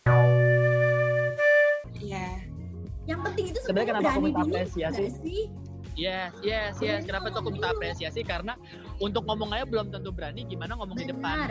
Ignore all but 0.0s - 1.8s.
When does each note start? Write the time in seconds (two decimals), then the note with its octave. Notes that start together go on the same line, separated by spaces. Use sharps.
0.06 B2 D5
1.37 D5